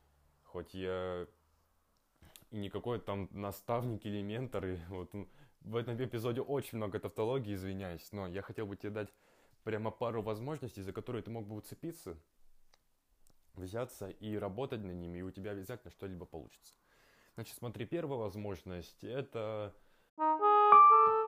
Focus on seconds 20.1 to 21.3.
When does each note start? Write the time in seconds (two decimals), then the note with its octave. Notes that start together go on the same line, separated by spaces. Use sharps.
20.20 D#4
20.41 G#4
20.72 D6
20.91 A4